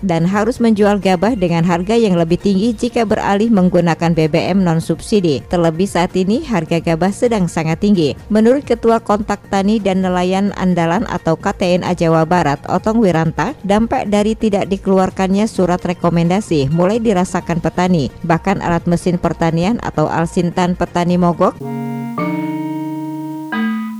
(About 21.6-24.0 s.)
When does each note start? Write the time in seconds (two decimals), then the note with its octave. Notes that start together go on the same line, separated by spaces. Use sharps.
21.61 C#3 A#3
22.18 D3 F3 D#4 C#7
23.52 A3 B5 D#6